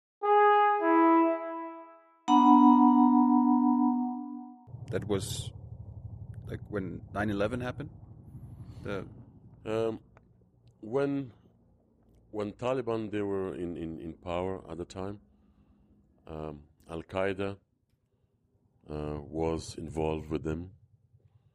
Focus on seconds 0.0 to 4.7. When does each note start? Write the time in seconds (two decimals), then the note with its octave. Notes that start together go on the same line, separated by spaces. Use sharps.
0.24 G#4
0.82 E4
2.28 B3 D4 F#5 A#5 B5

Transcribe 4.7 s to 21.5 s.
that was like when 9/11 happened. The Um, when when Taliban they were in, in, in power at the time, um, Al Qaeda uh, was involved with them.